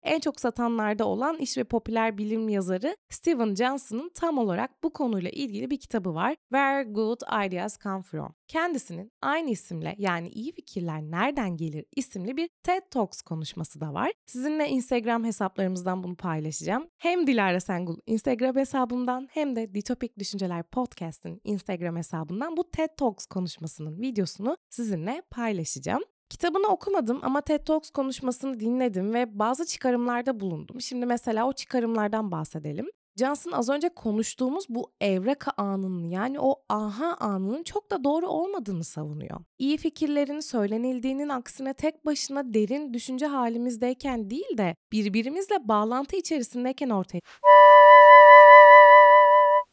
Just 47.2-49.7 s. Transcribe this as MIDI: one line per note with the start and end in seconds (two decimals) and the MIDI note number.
47.44 49.56 74
47.44 49.56 83